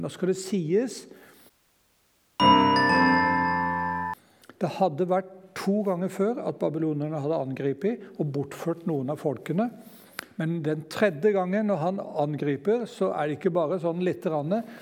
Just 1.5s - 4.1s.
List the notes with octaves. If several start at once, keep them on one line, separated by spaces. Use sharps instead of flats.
G2 C3 A#3 B5
A6
F2 C4 A5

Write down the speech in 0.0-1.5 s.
Nå skal det sies